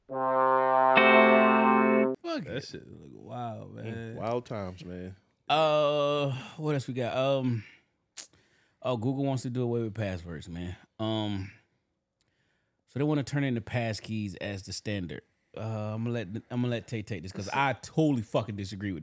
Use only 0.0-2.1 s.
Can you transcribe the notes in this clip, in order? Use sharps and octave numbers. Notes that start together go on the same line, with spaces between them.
C3
A3 F#4 C5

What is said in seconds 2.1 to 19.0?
Fuck That it. shit look wild, man. Wild times, man. Uh, what else we got? Um, Oh, Google wants to do away with passwords, man. Um, so they want to turn in the passkeys as the standard. Uh, I'm gonna let I'm gonna let Tay take this because I totally fucking disagree with